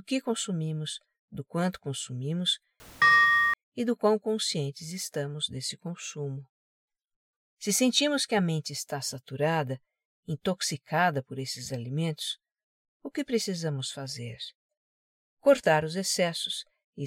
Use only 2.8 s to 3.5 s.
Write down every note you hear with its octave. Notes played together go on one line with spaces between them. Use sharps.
D6 A#6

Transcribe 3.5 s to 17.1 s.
e do quão conscientes estamos desse consumo. Se sentimos que a mente está saturada, intoxicada por esses alimentos, o que precisamos fazer? Cortar os excessos e